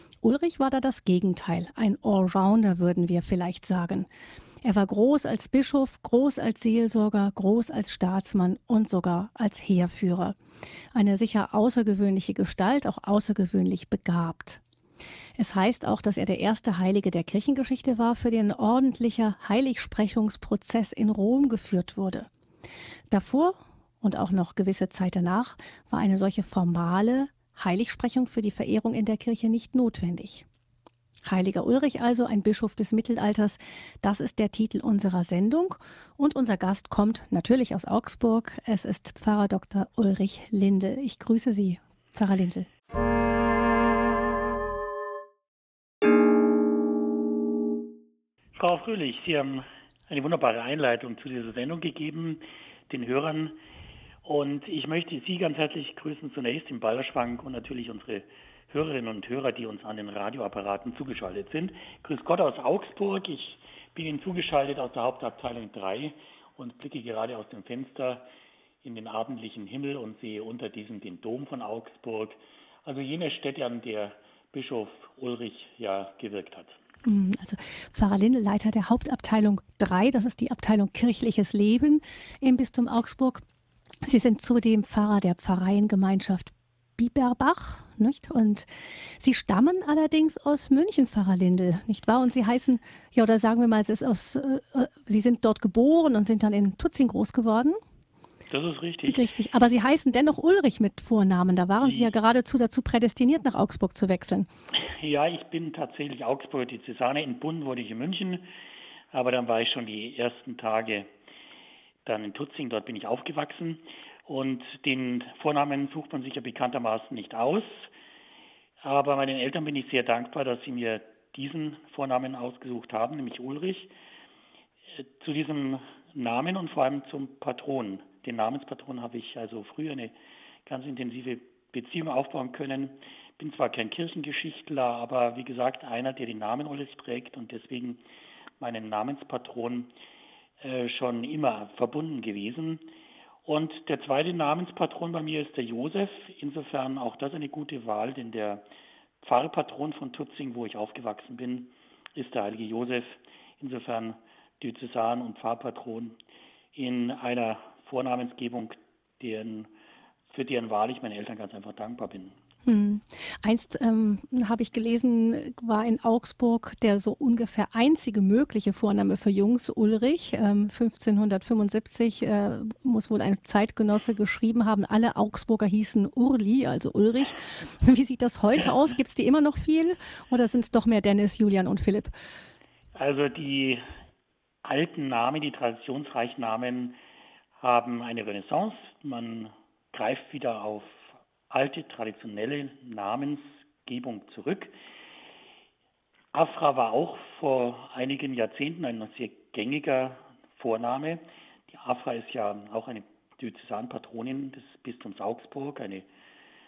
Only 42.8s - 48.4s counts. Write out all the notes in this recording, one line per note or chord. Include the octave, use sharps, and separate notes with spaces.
E1 A#3 G#4 D5 C6
A#3 D4 D#4 G#4